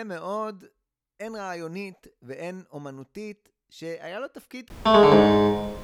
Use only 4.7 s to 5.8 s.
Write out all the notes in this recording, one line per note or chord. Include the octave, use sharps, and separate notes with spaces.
A3
G#3
D3
G#2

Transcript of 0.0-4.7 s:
מאוד, הן רעיונית והן אומנותית, שהיה לו תפקיד